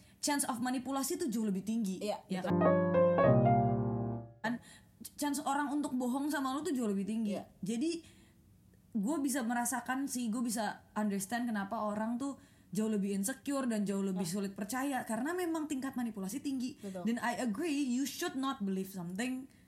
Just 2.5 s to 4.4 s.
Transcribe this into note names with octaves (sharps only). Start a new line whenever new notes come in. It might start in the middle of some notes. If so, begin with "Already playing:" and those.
Already playing: G2 F3
D#5
C#5
C5
C#5
C2 A#2 G3 D#5
F5